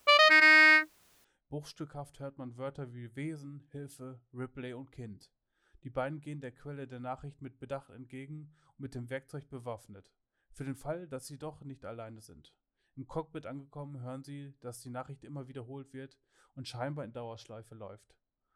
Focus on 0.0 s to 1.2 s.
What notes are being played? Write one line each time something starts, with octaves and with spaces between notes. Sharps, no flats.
D5
D#5
D#4
D#4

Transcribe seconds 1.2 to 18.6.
Bruchstückhaft hört man Wörter wie Wesen, Hilfe, Ripley und Kind. Die beiden gehen der Quelle der Nachricht mit Bedacht entgegen und mit dem Werkzeug bewaffnet. Für den Fall, dass sie doch nicht alleine sind. Im Cockpit angekommen hören sie, dass die Nachricht immer wiederholt wird und scheinbar in Dauerschleife läuft.